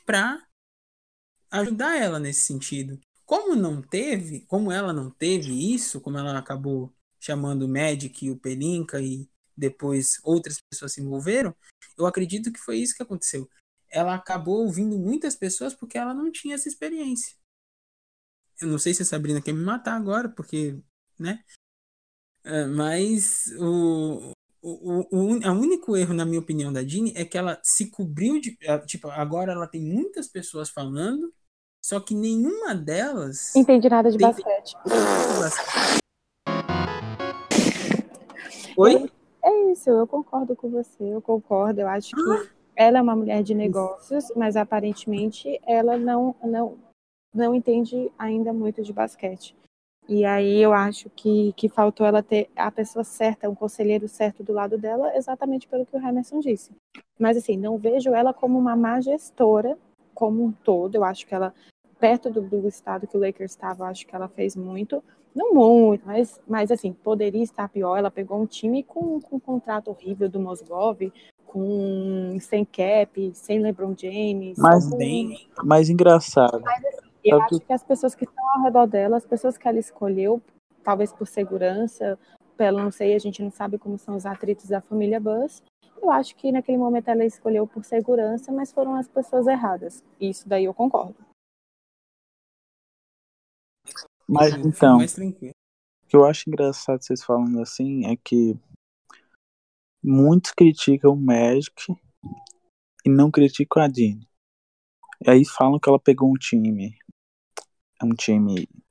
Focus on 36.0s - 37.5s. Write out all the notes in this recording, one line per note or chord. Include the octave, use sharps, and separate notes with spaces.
E3 G#3 C4 C#4 F4 C#5
F2 D#3 F3 B3 F#4 F5
G#4 A4 B4
A2
C#4 F4 F#4 C#5
C#6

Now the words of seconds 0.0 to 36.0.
para ajudar ela nesse sentido. Como não teve, como ela não teve isso, como ela acabou chamando o Magic e o Pelinka e depois outras pessoas se envolveram, eu acredito que foi isso que aconteceu. Ela acabou ouvindo muitas pessoas porque ela não tinha essa experiência. Eu não sei se a Sabrina quer me matar agora, porque, né? É, mas o, o, o, o único erro, na minha opinião, da Jeannie é que ela se cobriu de. ela, Tipo, agora ela tem muitas pessoas falando, só que nenhuma delas. Entendi nada de Tem- basquete.